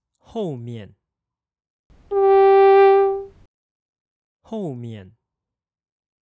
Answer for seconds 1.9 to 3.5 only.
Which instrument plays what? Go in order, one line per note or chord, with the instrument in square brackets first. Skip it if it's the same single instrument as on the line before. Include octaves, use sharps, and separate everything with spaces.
[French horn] G4